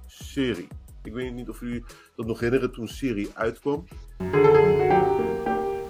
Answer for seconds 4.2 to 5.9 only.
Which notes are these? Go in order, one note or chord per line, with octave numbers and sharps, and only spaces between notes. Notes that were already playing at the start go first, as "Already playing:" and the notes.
Already playing: F#2
D3 G#4
A4
G#4
F#2
F#4
F#3 G4
A#3
A#3 G4